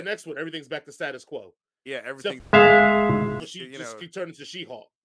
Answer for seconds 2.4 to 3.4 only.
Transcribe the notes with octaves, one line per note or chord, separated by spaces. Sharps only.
G#3 E5 F5